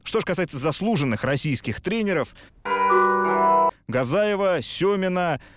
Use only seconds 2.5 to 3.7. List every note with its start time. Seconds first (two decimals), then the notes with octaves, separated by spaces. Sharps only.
2.65 G2 A#4 B4
2.88 F#4 D6 F#6
3.24 E3 F#3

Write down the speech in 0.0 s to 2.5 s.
Что же касается заслуженных российских тренеров,